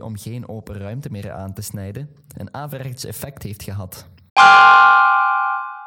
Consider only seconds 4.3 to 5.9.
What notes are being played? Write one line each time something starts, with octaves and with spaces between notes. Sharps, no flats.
G5 G#5 C6 D6 F6 F#6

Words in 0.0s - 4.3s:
om geen open ruimte meer aan te snijden een averechts effect heeft gehad.